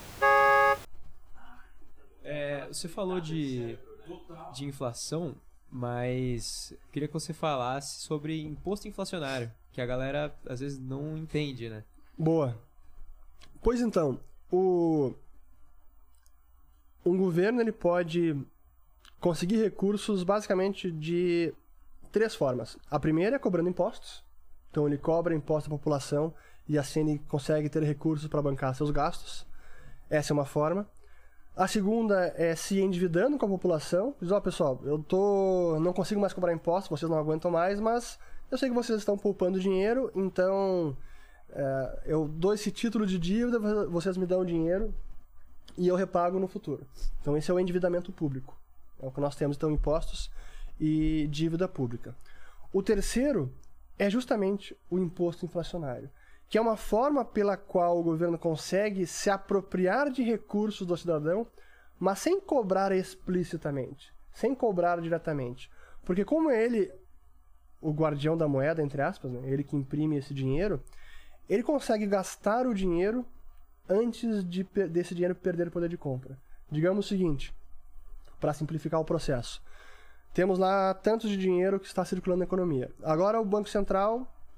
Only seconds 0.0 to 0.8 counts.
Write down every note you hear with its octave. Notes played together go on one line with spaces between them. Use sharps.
G#4 C#5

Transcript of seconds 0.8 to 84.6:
É, você falou de, de inflação, mas queria que você falasse sobre imposto inflacionário, que a galera às vezes não entende, né? Boa. Pois então, o um governo ele pode conseguir recursos basicamente de três formas. A primeira é cobrando impostos. Então ele cobra imposto à população e assim ele consegue ter recursos para bancar seus gastos. Essa é uma forma. A segunda é se endividando com a população. Diz, ó, pessoal, eu tô não consigo mais cobrar impostos, vocês não aguentam mais, mas eu sei que vocês estão poupando dinheiro, então é, eu dou esse título de dívida, vocês me dão dinheiro e eu repago no futuro. Então esse é o endividamento público. É o que nós temos, então, impostos e dívida pública. O terceiro é justamente o imposto inflacionário, que é uma forma pela qual o governo consegue se apropriar de recursos do cidadão, mas sem cobrar explicitamente, sem cobrar diretamente. Porque como ele, o guardião da moeda, entre aspas, né, ele que imprime esse dinheiro, ele consegue gastar o dinheiro antes de, desse dinheiro perder o poder de compra. Digamos o seguinte, para simplificar o processo. Temos lá tanto de dinheiro que está circulando na economia. Agora o Banco Central,